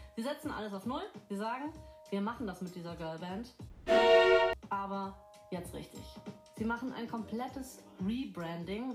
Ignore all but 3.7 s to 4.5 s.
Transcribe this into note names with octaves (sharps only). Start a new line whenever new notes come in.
F#4 A#4 E5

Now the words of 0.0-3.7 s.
Sie setzen alles auf Null. Sie sagen, wir machen das mit dieser Girlband,